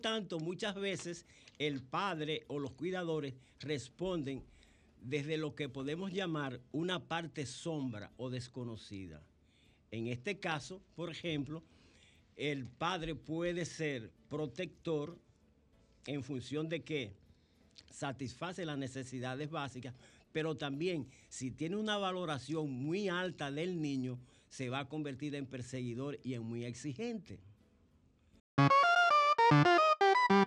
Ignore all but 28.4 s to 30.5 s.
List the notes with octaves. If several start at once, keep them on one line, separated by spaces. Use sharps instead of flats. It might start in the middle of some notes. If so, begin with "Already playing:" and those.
C#3
C#5
F5
F5
D5
A#4
D3
F4
D#5
G4
B5
G3